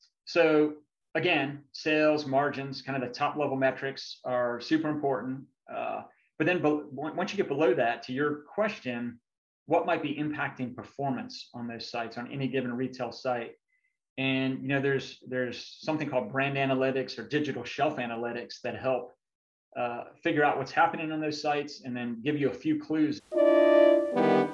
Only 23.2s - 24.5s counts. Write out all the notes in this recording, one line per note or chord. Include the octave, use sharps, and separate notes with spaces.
D4 E4 F4 D5 D#5
D3 D#3 G3 B3 E4 G4